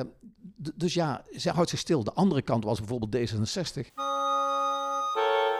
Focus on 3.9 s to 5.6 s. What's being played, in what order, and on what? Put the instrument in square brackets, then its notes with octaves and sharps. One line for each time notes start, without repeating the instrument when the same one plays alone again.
[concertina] C#4 [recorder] D#6
[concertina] F4 A#4 G5 [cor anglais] A4 [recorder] C#5